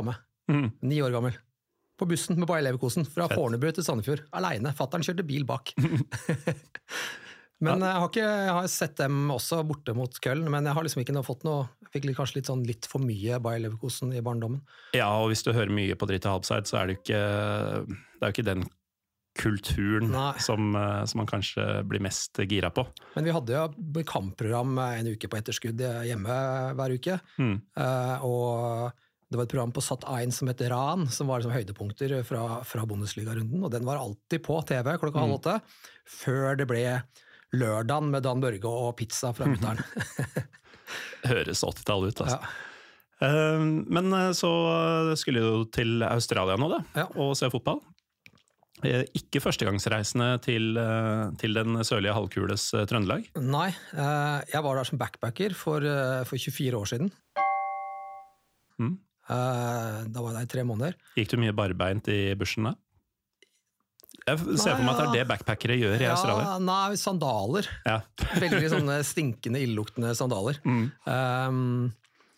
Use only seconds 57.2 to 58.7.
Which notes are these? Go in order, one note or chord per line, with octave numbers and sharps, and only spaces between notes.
D5 G5 C#6 C7